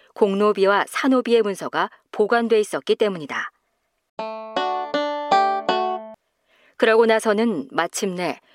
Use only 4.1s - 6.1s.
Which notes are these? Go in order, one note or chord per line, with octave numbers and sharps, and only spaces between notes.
A3
D4 F#4
D4
A3 G4
A3 F#4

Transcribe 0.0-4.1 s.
공노비와 사노비의 문서가 보관돼 있었기 때문이다.